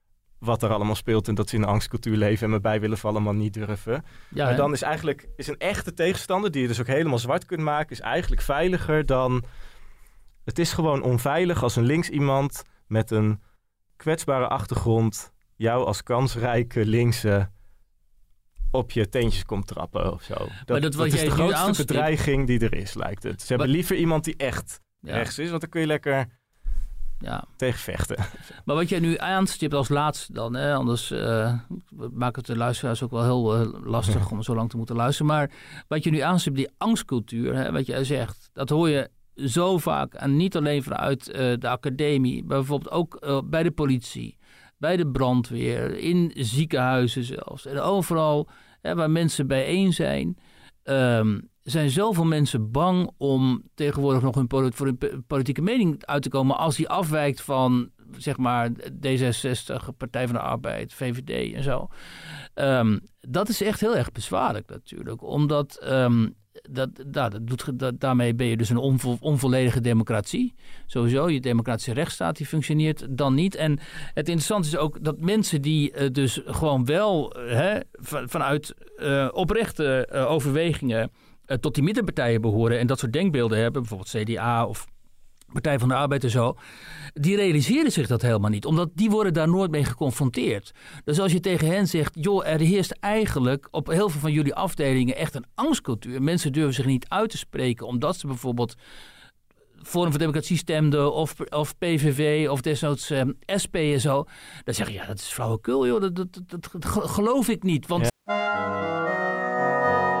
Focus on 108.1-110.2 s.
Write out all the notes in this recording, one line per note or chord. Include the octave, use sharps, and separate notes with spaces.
G#3 F5
G2 E5
E5
E3 F5
F#3 D#5
B3
C#3
F#2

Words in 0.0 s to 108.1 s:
wat er allemaal speelt en dat ze in een angstcultuur leven en me bij willen vallen, maar niet durven. Ja, maar hè? dan is eigenlijk is een echte tegenstander, die je dus ook helemaal zwart kunt maken, is eigenlijk veiliger dan. Het is gewoon onveilig als een links iemand met een kwetsbare achtergrond jou als kansrijke linkse op je teentjes komt trappen of zo. Dat, is de grootste bedreiging die er is, lijkt het. Ze hebben Maar- liever iemand die echt ja, rechts is, want dan kun je lekker ja. tegen vechten. Maar wat jij nu aanstipt als laatste dan, hè, anders eh maakt het de luisteraars ook wel heel eh, lastig om zo lang te moeten luisteren. Maar wat je nu aanstipt, die angstcultuur, hè, wat jij zegt, dat hoor je zo vaak. En niet alleen vanuit eh, de academie, maar bijvoorbeeld ook bij de politie, bij de brandweer, in ziekenhuizen zelfs. En overal hè, waar mensen bijeen zijn. ehm, zijn zoveel mensen bang om tegenwoordig nog hun voor hun politieke mening uit te komen als die afwijkt van zeg maar D66, Partij van de Arbeid, VVD en zo. Ehm, dat is echt heel erg bezwaarlijk natuurlijk, omdat ehm, dat, nou, dat daarmee ben je dus een onvo- onvolledige democratie. Sowieso, je democratische rechtsstaat die functioneert dan niet. En het interessante is ook dat mensen die eh, dus gewoon wel eh, hè, van- vanuit eh, oprechte overwegingen eh, tot die middenpartijen behoren en dat soort denkbeelden hebben, bijvoorbeeld CDA of Partij van de Arbeid en zo, die realiseren zich dat helemaal niet, omdat die worden daar nooit mee geconfronteerd. Dus als je tegen hen zegt, joh, er heerst eigenlijk op heel veel van jullie afdelingen echt een angstcultuur. Mensen durven zich niet uit te spreken, omdat ze bijvoorbeeld Forum voor Democratie stemden of, of PVV of desnoods eh, SP en zo. Dan zeg je, ja, dat is flauwekul, joh. Dat, dat, dat, dat geloof ik niet, want Ja.